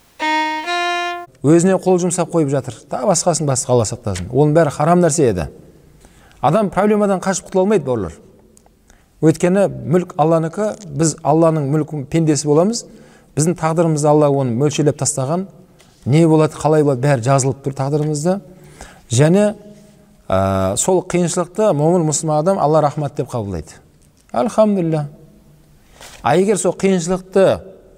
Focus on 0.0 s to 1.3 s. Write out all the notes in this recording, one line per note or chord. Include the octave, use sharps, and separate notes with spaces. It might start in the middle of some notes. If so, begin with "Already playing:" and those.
D#4
F4